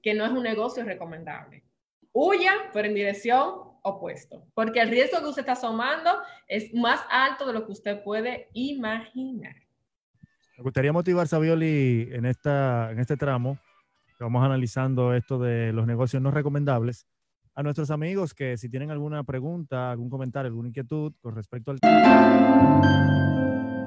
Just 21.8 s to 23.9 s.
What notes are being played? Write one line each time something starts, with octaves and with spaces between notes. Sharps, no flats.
A3 D#4 F#4 E5 F5
A2 C4 C#4 F4 D#5 A5
G2 D3 D#4
G6
C4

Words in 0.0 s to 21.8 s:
Que no es un negocio recomendable. Huya, pero en dirección opuesta, porque el riesgo que usted está asomando es más alto de lo que usted puede imaginar. Me gustaría motivar, Savioli, en, esta, en este tramo, vamos analizando esto de los negocios no recomendables, a nuestros amigos que si tienen alguna pregunta, algún comentario, alguna inquietud con respecto al